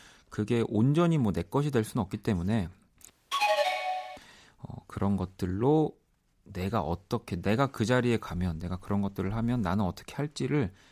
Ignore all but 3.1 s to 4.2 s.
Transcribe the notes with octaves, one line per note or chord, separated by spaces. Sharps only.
C#6
G#5
D#5
D5
F#5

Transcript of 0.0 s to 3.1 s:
그게 온전히 뭐 내 것이 될 수는 없기 때문에